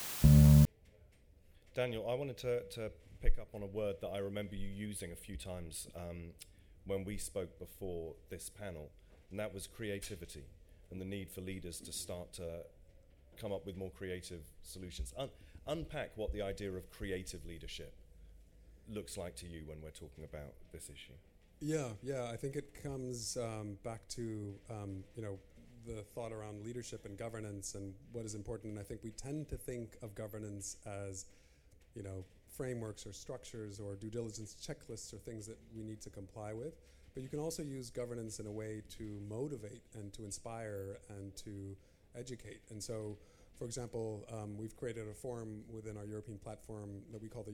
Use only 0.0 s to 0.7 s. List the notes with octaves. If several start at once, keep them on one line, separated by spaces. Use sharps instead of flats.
D2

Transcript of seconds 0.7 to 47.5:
Daniel, I wanted to, to pick up on a word that I remember you using a few times um, when we spoke before this panel, and that was creativity and the need for leaders to start to come up with more creative solutions. Un- unpack what the idea of creative leadership looks like to you when we're talking about this issue. Yeah, yeah, I think it comes um, back to um, you know the thought around leadership and governance and what is important. And I think we tend to think of governance as you know frameworks or structures or due diligence checklists or things that we need to comply with. But you can also use governance in a way to motivate and to inspire and to educate. And so for example, um, we've created a forum within our European platform that we call the